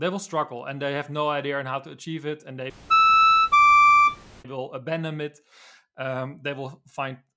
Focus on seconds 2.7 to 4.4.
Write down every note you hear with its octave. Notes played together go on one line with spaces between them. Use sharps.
E6
D6